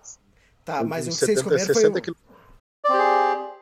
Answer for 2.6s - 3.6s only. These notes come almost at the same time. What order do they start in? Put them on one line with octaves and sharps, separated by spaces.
D5 C4 G4 G#4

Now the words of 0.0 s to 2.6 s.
Assim. Tá, mas o que vocês comeram foi... O...